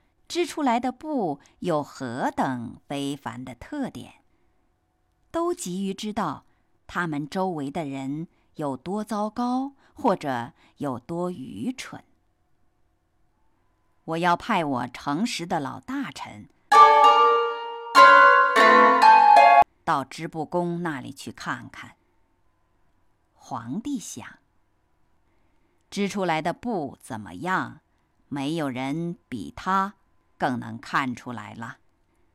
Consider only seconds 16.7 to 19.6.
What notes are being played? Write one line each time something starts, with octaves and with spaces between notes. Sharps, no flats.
A4 D5 G#5
A#4
B4 C#5 C6 F6
A3 C4 F4 B4
G#5 A5 G6
C#5 F5 G#5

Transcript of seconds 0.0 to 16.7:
织出来的布有何等非凡的特点，都急于知道他们周围的人有多糟糕，或者有多愚蠢。我要派我诚实的老大臣